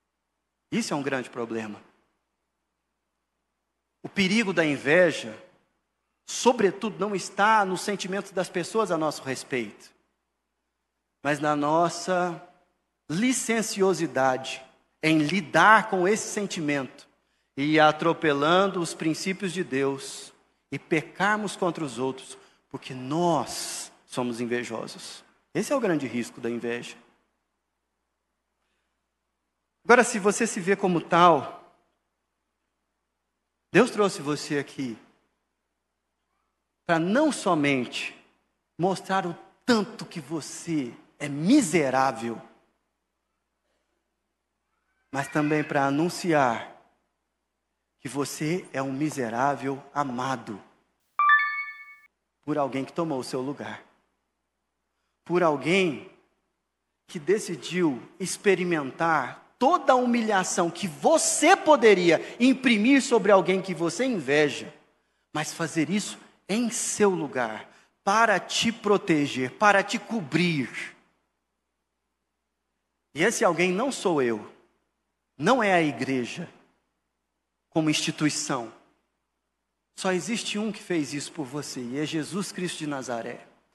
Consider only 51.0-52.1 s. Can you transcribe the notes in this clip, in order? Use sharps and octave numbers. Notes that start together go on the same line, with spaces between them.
D6
A6
C#7